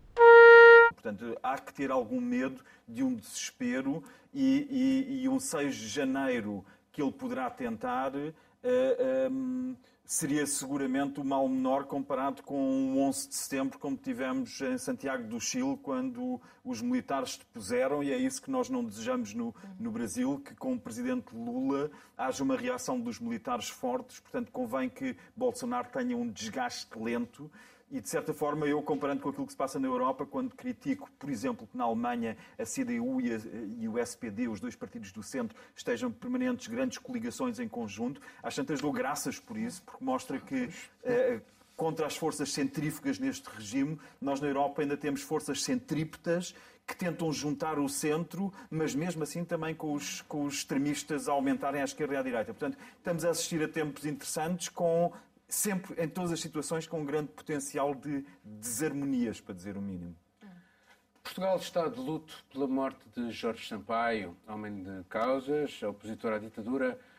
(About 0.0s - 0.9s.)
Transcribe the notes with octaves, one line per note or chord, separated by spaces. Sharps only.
A#4